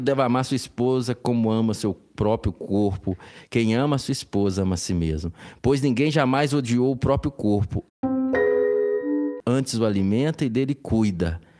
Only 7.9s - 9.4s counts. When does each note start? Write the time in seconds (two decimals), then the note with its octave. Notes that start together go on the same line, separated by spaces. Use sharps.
8.03 C4
8.33 G#4 B4 A#6
9.02 D4